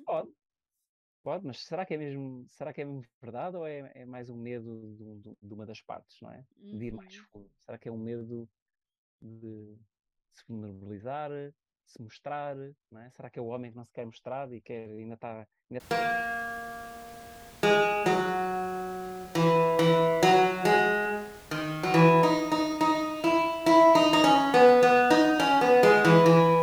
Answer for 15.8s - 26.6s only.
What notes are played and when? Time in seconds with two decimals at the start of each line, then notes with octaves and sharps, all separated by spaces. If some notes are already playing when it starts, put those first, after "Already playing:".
15.91 A#3
17.63 G#3
18.06 F#3
19.35 E3
19.79 E3
20.23 F#3
20.65 G#3
21.51 D#3
21.83 F#3
21.94 E3
22.23 D#4
22.52 D#4
22.81 D#4
23.24 E4
23.66 E4
23.95 D#4
24.13 D#4
24.24 C#4
24.54 B3
24.83 B3
25.10 D#4
25.40 C#4
25.61 B3
25.83 G#3
26.05 E3
26.26 E3